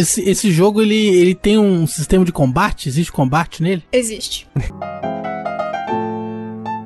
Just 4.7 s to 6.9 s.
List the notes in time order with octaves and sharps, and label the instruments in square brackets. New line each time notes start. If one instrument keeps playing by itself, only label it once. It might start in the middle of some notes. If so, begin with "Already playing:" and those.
Already playing: [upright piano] F#2 D#3 G3
[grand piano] D#5 F5
[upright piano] E3 G#3 C4 E4 [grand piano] F5 G5
[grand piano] E5 F#5
D#5 F5
D#5 F5
F5 G5
[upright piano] A2 F3 A3 [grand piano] G5 A5
[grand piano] A5